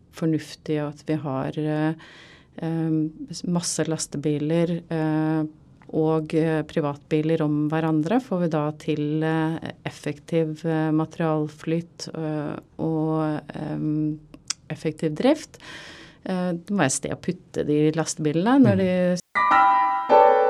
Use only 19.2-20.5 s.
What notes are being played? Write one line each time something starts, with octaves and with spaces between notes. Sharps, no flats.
B5 D6 A#6 B6
G5 B5 E6 F6 A#6
A4 B4 C#5 D5 G5 A5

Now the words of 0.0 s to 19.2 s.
fornuftig at vi har masse lastebiler eh, og eh, privatbiler om hverandre, får vi da til eh, effektiv materialflyt og ehm, effektiv drift. Det må være et sted å putte de lastebilene når de mm.